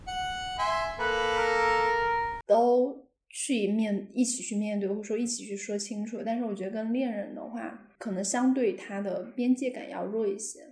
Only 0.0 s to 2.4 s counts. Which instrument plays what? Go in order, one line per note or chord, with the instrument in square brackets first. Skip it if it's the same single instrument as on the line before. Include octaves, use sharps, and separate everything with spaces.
[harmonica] F#5
E5 G#5 C6
[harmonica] A#3 A4 [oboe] B4
[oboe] A#4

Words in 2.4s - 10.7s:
都去面一起去面对，或者说一起去说清楚。但是我觉得跟恋人的话，可能相对他的边界感要弱一些。